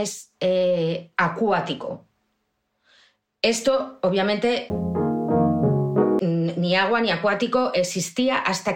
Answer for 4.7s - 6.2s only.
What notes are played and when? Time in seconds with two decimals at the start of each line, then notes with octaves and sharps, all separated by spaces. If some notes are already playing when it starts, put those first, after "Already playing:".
Already playing: F2 F3 G#3
4.95 D#3 A#3 F4 G#4
5.28 F2 D#3 A#3 D#4
5.63 C#3 G#3 C#4 F#4
5.96 G#3 B3 D#4 F#4 A#4